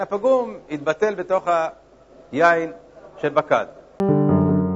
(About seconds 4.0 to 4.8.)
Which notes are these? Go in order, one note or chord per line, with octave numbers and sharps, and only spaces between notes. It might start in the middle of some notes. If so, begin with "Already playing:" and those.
Already playing: G3
D3
F#2
F#2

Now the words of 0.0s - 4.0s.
הפגום יתבטל בתוך יין שבכד.